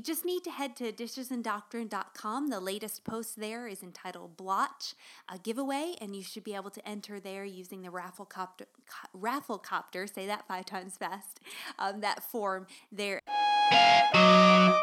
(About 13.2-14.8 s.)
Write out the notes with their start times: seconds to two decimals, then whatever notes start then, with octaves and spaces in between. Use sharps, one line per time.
13.31 G#5
13.72 B3 F5
14.15 F#3 D#5 D6